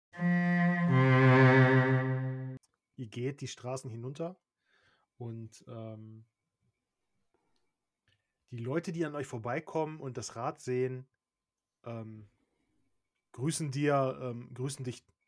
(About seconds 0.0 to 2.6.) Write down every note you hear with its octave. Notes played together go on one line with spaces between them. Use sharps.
F3
C3